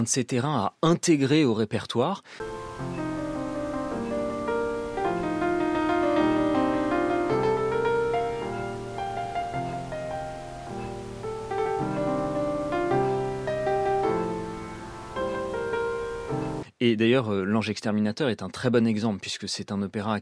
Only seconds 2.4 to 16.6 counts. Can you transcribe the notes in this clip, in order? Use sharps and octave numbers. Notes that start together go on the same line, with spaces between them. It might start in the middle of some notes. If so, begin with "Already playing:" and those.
Already playing: A2 F3 A4 C5
C3 F3
D#4
D4
C4
D4
C4
A2 G3 A#3
D4
D4
A#4
G4
A2 F3 F4
D#4
F4
D#4
D#4
F4
D4
A#2 G3 D#4
D4
C4
D4
F4
F4
C3 G3 A4
A4
A4
A#4
A#4
F5
A#2 G3
G5
F5
F5
C3 F3 F5
F5
D#5
G5
A#2 G3
A4
G4
A4
G4
C3 D#3 G3
D4
C4
D4
F4
C3 G3 G4
D#5
G4
G4
A2 F3 A4
A2 G3 C5
C5
A#4
A#4
C3 D#3 G3 A4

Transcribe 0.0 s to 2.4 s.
de ces terrains à intégrer au répertoire.